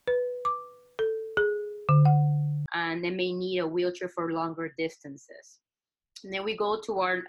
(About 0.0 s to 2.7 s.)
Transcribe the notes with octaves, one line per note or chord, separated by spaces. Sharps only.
B4
D6
A4
G#4
D3
F#5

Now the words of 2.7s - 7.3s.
and they may need a wheelchair for longer distances. And then we go to our